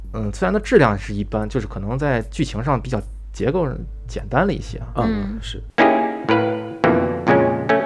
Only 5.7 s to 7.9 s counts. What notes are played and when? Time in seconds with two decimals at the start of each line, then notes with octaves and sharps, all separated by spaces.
5.78 A#3 C#4 D#4 E4 G4 G#4
6.29 A2 A#4 B4 F5
6.84 F2 B2 D3 E3 A#3
7.27 F2 A#2 C#3 G#3 C#4
7.69 A3 C#4